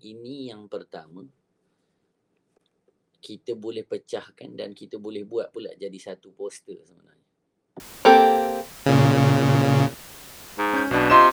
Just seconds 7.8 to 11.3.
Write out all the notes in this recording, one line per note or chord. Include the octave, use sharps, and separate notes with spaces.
A#3 C4 G4 A4
A#2 C#3
G#2
C#4 G6
B1 B2 D4
C3 F4 D#5 C6 E7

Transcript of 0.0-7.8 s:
ini yang pertama kita boleh pecahkan dan kita boleh buat pula jadi satu poster sebenarnya.